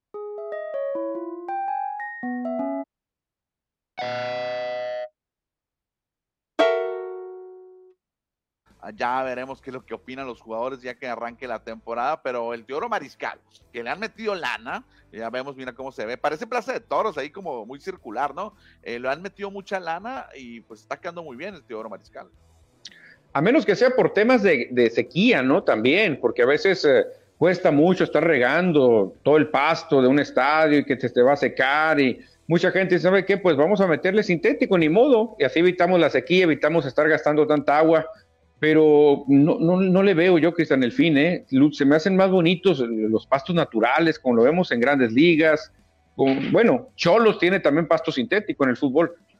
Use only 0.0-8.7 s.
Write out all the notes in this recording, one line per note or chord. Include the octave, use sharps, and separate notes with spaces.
G#4
E5
D#5
C#5
E4
F4
G5
G#5
A#6
B3
E5
C#4
D#5 F#5
F#4 A4 A#4 E5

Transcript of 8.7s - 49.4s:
Ah, ya veremos qué es lo que opinan los jugadores ya que arranque la temporada, pero el Teoro Mariscal, que le han metido lana, ya vemos, mira cómo se ve, parece Plaza de Toros, ahí como muy circular, ¿no? Eh, le han metido mucha lana y pues está quedando muy bien el Teoro Mariscal. A menos que sea por temas de, sequía, ¿no? También, porque a veces... Eh, cuesta mucho estar regando todo el pasto de un estadio y que te, te va a secar y mucha gente sabe que pues vamos a meterle sintético, ni modo, y así evitamos la sequía, evitamos estar gastando tanta agua, pero no, no, no le veo yo, Cristian, el fin, ¿eh? Se me hacen más bonitos los pastos naturales, como lo vemos en grandes ligas, bueno, Cholos tiene también pasto sintético en el fútbol.